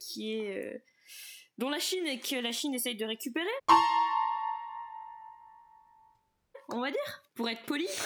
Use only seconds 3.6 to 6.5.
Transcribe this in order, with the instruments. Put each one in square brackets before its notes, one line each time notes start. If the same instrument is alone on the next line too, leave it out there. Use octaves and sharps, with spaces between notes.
[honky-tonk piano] A5 A#5 C6 C#6